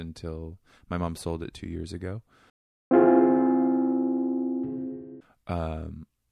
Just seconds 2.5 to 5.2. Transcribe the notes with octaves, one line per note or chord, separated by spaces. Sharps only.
C4 E4 F4 G#4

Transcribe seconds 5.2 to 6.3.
Um,